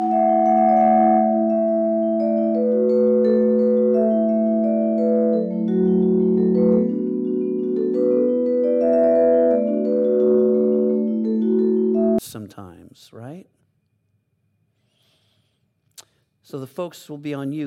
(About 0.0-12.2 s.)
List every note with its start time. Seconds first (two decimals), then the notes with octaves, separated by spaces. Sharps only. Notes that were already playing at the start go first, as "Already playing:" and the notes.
Already playing: A3 E4 F#5
0.11 A3 E5
0.29 E4
0.46 A3 F#5
0.57 E5
0.63 E4
0.69 D5
0.77 F#5
0.81 A3 E5
0.97 E4
1.16 A3
1.33 E4
1.50 A3 E5
1.68 E4
1.85 A3
2.03 E4
2.20 A3 D5
2.38 E4
2.54 A3 B4
2.72 F#4
2.89 A3 B4
3.07 F#4
3.24 A3 A4
3.42 F#4
3.59 A3 B4
3.77 F#4
3.94 A3 E5
4.11 E4
4.29 A3 E5
4.46 E4
4.63 A3 D5
4.81 E4
4.98 A3 B4
5.15 E4
5.32 F#3 A4
5.51 A3 E4
5.68 F#3 F#4
5.85 A3 E4
6.02 F#3 F#4
6.20 A3 E4
6.37 F#3 A4
6.55 A3 E4 B4
6.72 B3 A4
6.89 D4 F#4
7.07 B3
7.24 D4 F#4
7.41 B3
7.59 D4 F#4
7.76 B3 A4
7.93 D4 F#4 B4
8.11 B3
8.29 E4
8.46 B3 B4
8.63 E4 D5
8.80 B3 E5
8.93 E4 E5
9.04 D5
9.15 B3 B4
9.33 E4
9.50 A3 D5
9.67 D4 F#4
9.85 A3 B4
10.02 D4 F#4
10.20 A3 F#4
10.37 D4 F#4
10.54 A3
10.72 D4 F#4
10.90 A3
11.07 E4
11.24 A3 A4
11.42 E4 F#4
11.59 A3 A4
11.77 E4
11.94 A3 E5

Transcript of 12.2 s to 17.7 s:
sometimes, right? So the folks will be on you.